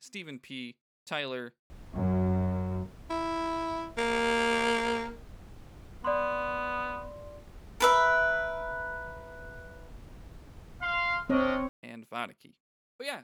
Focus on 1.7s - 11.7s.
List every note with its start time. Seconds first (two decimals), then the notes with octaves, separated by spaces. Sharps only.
1.93 F#2
3.10 E4
3.97 A#3
6.04 B3 D5 C6
7.80 A#4 B4 E5
10.81 F5 C6
11.30 C4 D4 A#4 C#5 D#5